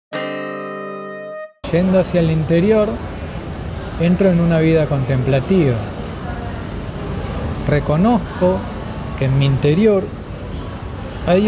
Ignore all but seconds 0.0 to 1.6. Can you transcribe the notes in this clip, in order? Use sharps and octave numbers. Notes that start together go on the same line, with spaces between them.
D3 G3 C4 D#5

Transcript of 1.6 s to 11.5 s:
yendo hacia el interior, entro en una vida contemplativa. Reconozco que en mi interior hay